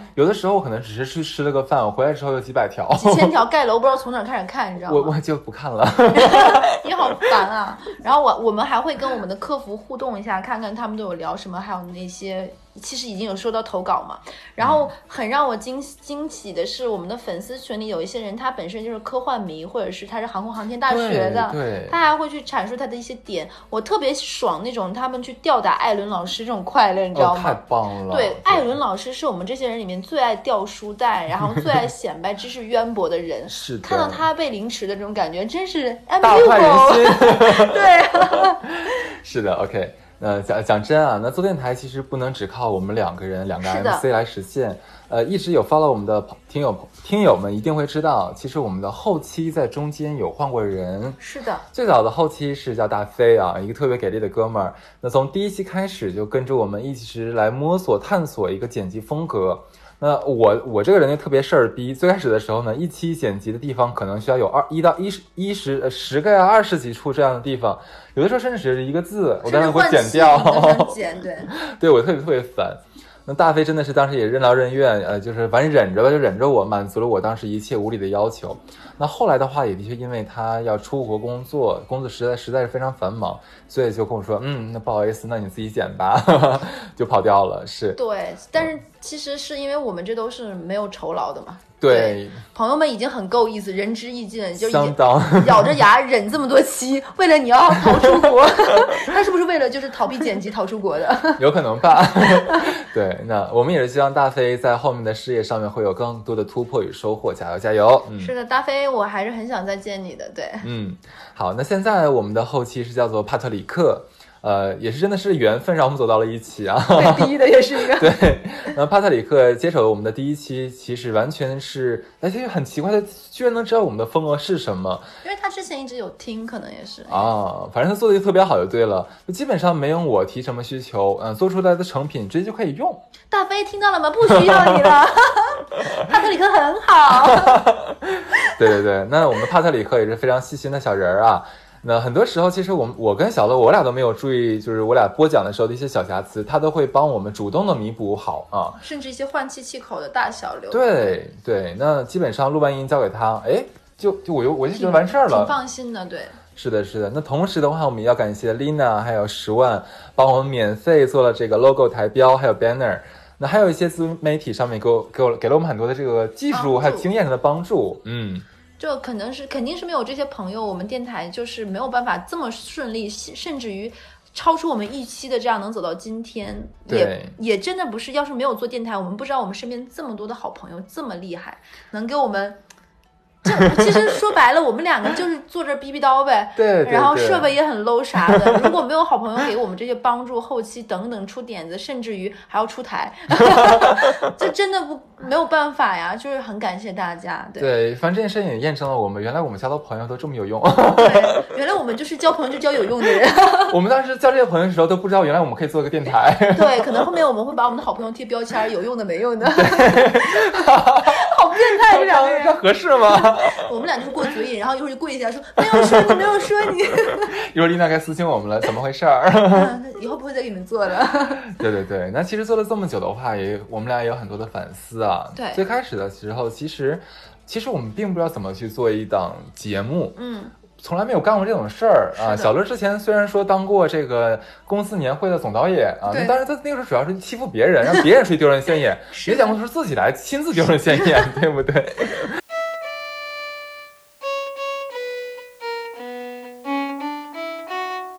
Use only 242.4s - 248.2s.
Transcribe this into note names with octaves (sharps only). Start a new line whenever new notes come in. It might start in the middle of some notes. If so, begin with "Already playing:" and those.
E5
D5
C#5
C#5
B4
A#4
B3
C#4
D4
E4
F#4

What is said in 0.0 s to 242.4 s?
有的时候我可能只是去吃了个饭，我回来之后有几百条、 几千条盖楼，不知道从哪开始看，你知道吗？我我就不看了。你好烦啊！然后我我们还会跟我们的客服互动一下，看看他们都有聊什么，还有那些。其实已经有收到投稿嘛，然后很让我惊惊喜的是，我们的粉丝群里有一些人，他本身就是科幻迷，或者是他是航空航天大学的，对，他还会去阐述他的一些点，我特别爽那种他们去吊打艾伦老师这种快乐，你知道吗？太棒了！对，艾伦老师是我们这些人里面最爱掉书袋，然后最爱显摆知识渊博的人， 是看到他被凌迟的这种感觉，真是大快人心。对，是的，OK。呃，讲讲真啊，那做电台其实不能只靠我们两个人两个 MC 来实现。呃，一直有 follow 我们的听友听友们一定会知道，其实我们的后期在中间有换过人。是的，最早的后期是叫大飞啊，一个特别给力的哥们儿。那从第一期开始就跟着我们一直来摸索探索一个剪辑风格。那我我这个人就特别事儿逼，最开始的时候呢，一期剪辑的地方可能需要有二一到一十一十呃十个呀二十几处这样的地方，有的时候甚至只是一个字，我当时会剪掉，剪 对，对我特别特别烦。那大飞真的是当时也任劳任怨，呃，就是反正忍着吧，就忍着我，满足了我当时一切无理的要求。那后来的话，也的确因为他要出国工作，工作实在实在是非常繁忙，所以就跟我说，嗯，那不好意思，那你自己剪吧，就跑掉了。是对，但是其实是因为我们这都是没有酬劳的嘛。对，朋友们已经很够意思，仁至义尽，就相当 咬着牙忍这么多期，为了你要逃出国，他是不是为了就是逃避剪辑逃出国的？有可能吧。对，那我们也是希望大飞在后面的事业上面会有更多的突破与收获，加油加油！嗯，是的，大飞，我还是很想再见你的。对，嗯，好，那现在我们的后期是叫做帕特里克。呃，也是真的是缘分让我们走到了一起啊。对，第一的也是一个。对，那帕特里克接手了我们的第一期，其实完全是，而且很奇怪的，居然能知道我们的风格是什么。因为他之前一直有听，可能也是。啊，反正他做的就特别好，就对了，就基本上没有我提什么需求，嗯，做出来的成品直接就可以用。大飞听到了吗？不需要你了，帕特里克很好。对对对，那我们帕特里克也是非常细心的小人儿啊。那很多时候，其实我们我跟小乐，我俩都没有注意，就是我俩播讲的时候的一些小瑕疵，他都会帮我们主动的弥补好啊。甚至一些换气气口的大小流。对对，那基本上录完音交给他，哎，就就我就我就觉得完事儿了，挺放心的。对，是的，是的。那同时的话，我们要感谢 Lina 还有十万 帮我们免费做了这个 logo 台标，还有 banner。那还有一些自媒体上面给我给我给了我们很多的这个技术还有经验上的帮助，嗯。就可能是肯定是没有这些朋友，我们电台就是没有办法这么顺利，甚至于超出我们预期的这样能走到今天。也也真的不是，要是没有做电台，我们不知道我们身边这么多的好朋友这么厉害，能给我们。其实说白了，我们两个就是坐这逼逼叨呗。对。然后设备也很 low 啥的。如果没有好朋友给我们这些帮助，后期等等出点子，甚至于还要出台，这真的不没有办法呀。就是很感谢大家。对，反正这件事情也验证了我们原来我们交的朋友都这么有用。对，原来我们就是交朋友就交有用的人。我们当时交这些朋友的时候都不知道，原来我们可以做个电台。对，可能后面我们会把我们的好朋友贴标签，有用的没用的。好变态，这两个人。这合适吗？我们俩就是过嘴瘾，然后一会儿就跪下说没有说你，没有说你。一会儿丽娜该私信我们了，怎么回事儿？以后不会再给你们做了。对对对，那其实做了这么久的话，也我们俩也有很多的反思啊。对，最开始的时候，其实其实我们并不知道怎么去做一档节目，嗯，从来没有干过这种事儿啊。小乐之前虽然说当过这个公司年会的总导演啊，但是他那个时候主要是欺负别人，让别人出 去丢人现眼，没想过是自己来亲自丢人现眼， 对不对？